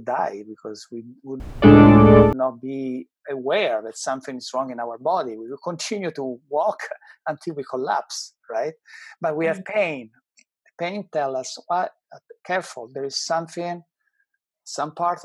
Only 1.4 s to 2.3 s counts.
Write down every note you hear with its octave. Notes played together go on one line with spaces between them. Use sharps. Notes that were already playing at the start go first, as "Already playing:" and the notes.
C#2 A2 G#3 D4 A4 D5